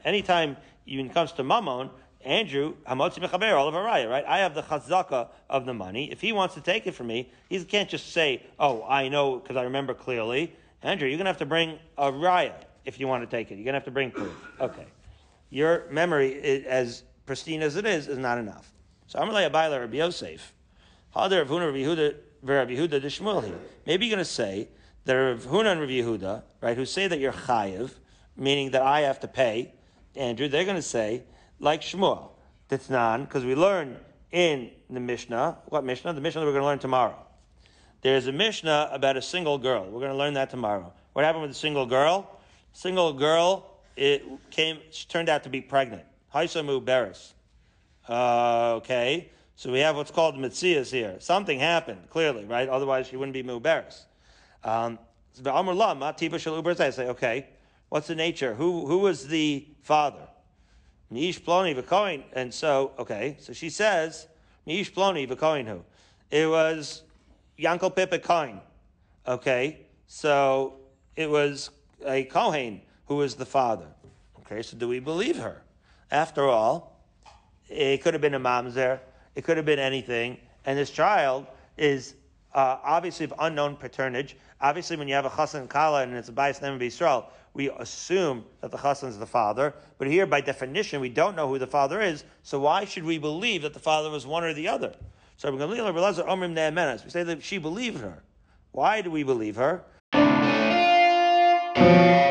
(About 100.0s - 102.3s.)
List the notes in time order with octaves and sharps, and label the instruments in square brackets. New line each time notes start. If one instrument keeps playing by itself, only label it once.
[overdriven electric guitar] D2 C3 [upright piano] D4 E4
[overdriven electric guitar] A3 C#4
F4
[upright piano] B2 F3 [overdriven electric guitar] C#5 F5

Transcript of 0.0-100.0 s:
anytime it comes to Mammon, Andrew Hamotzi Mechaber all of Araya, right? I have the chazaka of the money. If he wants to take it from me, he can't just say, "Oh, I know because I remember clearly." Andrew, you're going to have to bring a raya if you want to take it. You're going to have to bring proof. Okay your memory, as pristine as it is, is not enough. So to Abayla Rabbi Yosef. Maybe you're going to say that Rav Huna and Rav Yehuda, right, who say that you're chayiv, meaning that I have to pay, Andrew, they're going to say, like Shmuel, Titnan, because we learn in the Mishnah, what Mishnah? The Mishnah that we're going to learn tomorrow. There's a Mishnah about a single girl. We're going to learn that tomorrow. What happened with the single girl? Single girl it came, she turned out to be pregnant. Haisamu Beres. Uh, okay. So we have what's called mitzias here. Something happened, clearly, right? Otherwise she wouldn't be muberes. Um, I say, okay, what's the nature? Who, who was the father? Miish Ploni V'Koin. And so, okay, so she says, Miish Ploni V'Koin who? It was Yankel Pipa Koin. Okay, so it was a Kohen who is the father. Okay, so do we believe her? After all, it could have been a mamzer, it could have been anything, and this child is uh, obviously of unknown paternage. Obviously, when you have a chassan kala and it's a bias name of Israel, we assume that the chassan is the father. But here, by definition, we don't know who the father is. So why should we believe that the father was one or the other? So we say that she believed her. Why do we believe her?